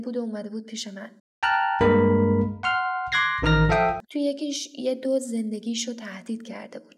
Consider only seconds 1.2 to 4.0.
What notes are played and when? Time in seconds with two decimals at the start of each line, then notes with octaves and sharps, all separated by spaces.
1.43 G5 A5 A#5 F6 F#6
1.81 G2 G#3 A#3 A#4 B5
2.63 F#5 C6 F6
3.12 C6 D6 F#6 G#6 A#6 C7
3.42 A1 D#3 D#4 A#4 F6 A#6
3.69 F3 A4 E5 F5 G5 D#6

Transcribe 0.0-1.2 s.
بود و اومده بود پیش من.